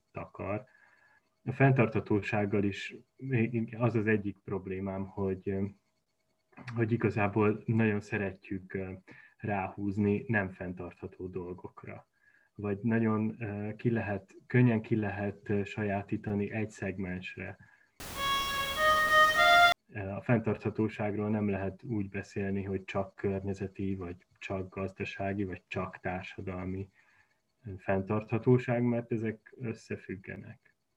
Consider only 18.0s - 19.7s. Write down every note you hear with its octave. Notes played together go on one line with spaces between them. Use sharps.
C#5
D#5
D#5
F5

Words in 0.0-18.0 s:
takar. A fenntartatósággal is az az egyik problémám, hogy, hogy igazából nagyon szeretjük ráhúzni nem fenntartható dolgokra. vagy nagyon ki lehet, könnyen ki lehet sajátítani egy szegmensre.